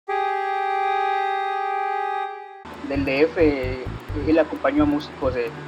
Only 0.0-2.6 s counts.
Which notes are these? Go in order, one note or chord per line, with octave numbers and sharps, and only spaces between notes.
G4 G#4